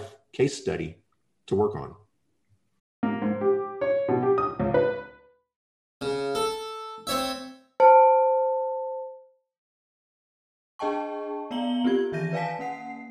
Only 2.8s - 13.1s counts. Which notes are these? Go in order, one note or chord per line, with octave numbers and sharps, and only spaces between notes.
A#3
G#2
G4
C#5
B2
G4
D#6
C#2
B4
C#3
A4
C4 C#5 E5
C5 A5
D4 G#4 D#5 G5 A5 C#6
B3 D5 F5 A#5 F#7 G7
C4 F4 G4 G#6
D#3 E3 E5 G6 A#6 D#7
B4 D5 F5 G#5 A5 B6
A#3 C#4 F#5 C7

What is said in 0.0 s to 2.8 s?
case study to work on